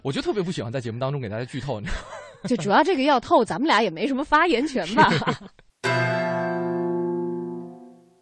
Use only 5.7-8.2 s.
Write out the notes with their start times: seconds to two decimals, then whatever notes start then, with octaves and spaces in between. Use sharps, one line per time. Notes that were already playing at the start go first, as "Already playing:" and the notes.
5.84 B2 F3 E5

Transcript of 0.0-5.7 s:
我就特别不喜欢在节目当中给大家剧透，你知道吗就主要这个要透，咱们俩也没什么发言权吧。